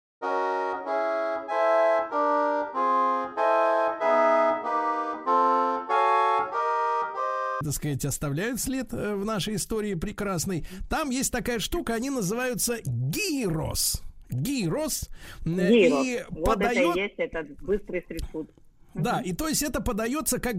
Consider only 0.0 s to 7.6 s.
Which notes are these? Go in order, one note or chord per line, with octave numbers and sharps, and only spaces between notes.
C#4 F#4 A#4 D#5
C#4 E4 G#4
E4 A4 C5 E5 G#5
D4 G4 A#4
C4 F4 G#4
E4 A4 C5 D#5 G#5
B3 D#4 G#4 B4 E5
A#3 D#4 G4 B4
C4 F4 A4
F#4 A4 C#5 F5 G#5
G4 A#4 D#5
G4 C5 D#5